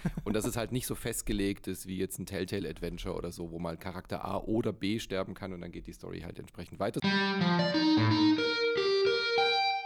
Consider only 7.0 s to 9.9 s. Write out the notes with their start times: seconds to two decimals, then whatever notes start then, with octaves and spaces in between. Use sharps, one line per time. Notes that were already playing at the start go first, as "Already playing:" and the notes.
7.04 G3
7.41 F3
7.59 D5
7.74 D#4
7.97 A2
8.11 D#4
8.38 A#4
8.77 G4
9.06 A#4
9.38 G5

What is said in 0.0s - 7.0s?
und dass es halt nicht so festgelegt ist wie jetzt ein Telltale-Adventure oder so, wo mal Charakter A oder B sterben kann und dann geht die Story halt entsprechend weiter,